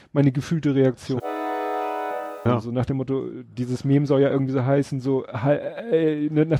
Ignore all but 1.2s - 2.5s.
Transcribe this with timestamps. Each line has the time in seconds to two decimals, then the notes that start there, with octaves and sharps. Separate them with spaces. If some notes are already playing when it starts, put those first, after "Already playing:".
1.21 D#4 G#4 B4 D5 E5 F#5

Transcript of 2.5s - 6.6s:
Ja. So nach dem Motto, dieses Meme soll ja irgendwie so heißen, so, äh, ne, nach